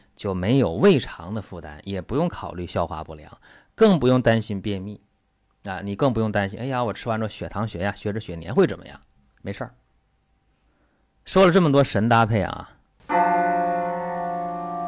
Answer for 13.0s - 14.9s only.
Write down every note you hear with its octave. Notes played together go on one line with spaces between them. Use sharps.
F3 F#3 D4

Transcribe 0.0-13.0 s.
就没有胃肠的负担，也不用考虑消化不良，更不用担心便秘啊，你更不用担心，哎呀，我吃完之后血糖、血压、血脂、血粘会怎么样？没事儿。说了这么多神搭配啊，